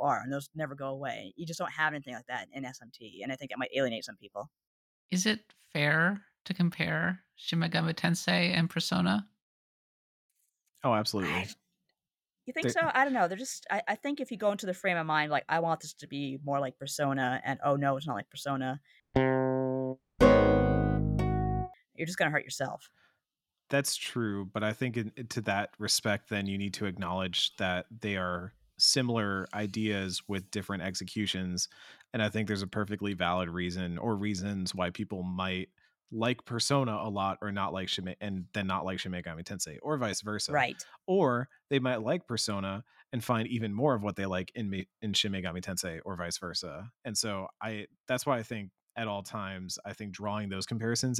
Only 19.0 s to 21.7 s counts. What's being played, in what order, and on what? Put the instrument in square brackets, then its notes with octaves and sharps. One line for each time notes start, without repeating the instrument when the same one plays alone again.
[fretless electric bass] C3
[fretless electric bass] G#1 D#3 G#3 [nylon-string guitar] B3 C5 C#5
[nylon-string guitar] F#4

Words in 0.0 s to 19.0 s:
are, and those never go away. You just don't have anything like that in SMT, and I think it might alienate some people. Is it fair to compare Shin Megami Tensei and Persona? Oh, absolutely. I- You think They- so? I don't know. They're just. I, I think if you go into the frame of mind like I want this to be more like Persona, and oh no, it's not like Persona,